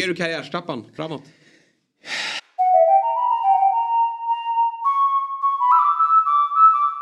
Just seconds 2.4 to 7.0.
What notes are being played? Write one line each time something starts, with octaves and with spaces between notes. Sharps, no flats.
F#5
E5
G5
A#5
B5
A#5
G5
F#5
G5
A#5
A#5
C#6
C#6
B5
E6
D6
E6
D6
E6
D6